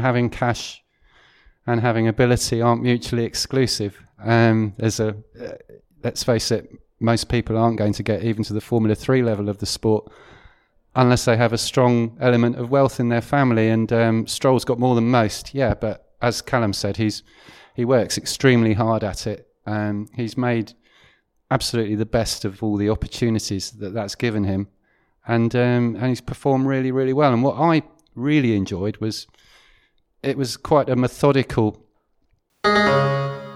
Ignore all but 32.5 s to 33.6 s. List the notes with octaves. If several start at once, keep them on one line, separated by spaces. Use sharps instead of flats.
G#3
G#3
C#3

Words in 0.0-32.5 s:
having cash and having ability aren't mutually exclusive. Um, there's a uh, let's face it, most people aren't going to get even to the Formula Three level of the sport unless they have a strong element of wealth in their family. And um, Stroll's got more than most, yeah. But as Callum said, he's he works extremely hard at it. Um, he's made absolutely the best of all the opportunities that that's given him, and um, and he's performed really really well. And what I really enjoyed was it was quite a methodical